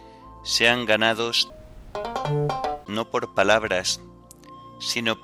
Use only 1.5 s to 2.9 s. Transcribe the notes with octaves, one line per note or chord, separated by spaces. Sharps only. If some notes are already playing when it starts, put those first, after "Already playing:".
Already playing: D#4
G#3
A#3
C4
D3 D4
C4
D3